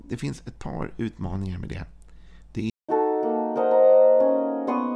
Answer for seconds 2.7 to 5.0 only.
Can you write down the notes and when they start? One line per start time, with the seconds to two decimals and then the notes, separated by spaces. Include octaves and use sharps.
2.89 D#4 F#4 A4
3.23 A#3
3.56 A#4 C5 D#5 F#5
3.71 A#5
4.20 C#4
4.67 B3 C6 C#6 D#6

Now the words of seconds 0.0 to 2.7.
Det finns ett par utmaningar med det. Det